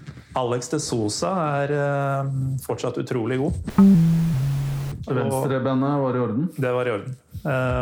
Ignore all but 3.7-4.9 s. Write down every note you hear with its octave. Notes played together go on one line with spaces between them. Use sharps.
G3
E3
C3
C#3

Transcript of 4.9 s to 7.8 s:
Venstrebenet var i orden. det var i orden.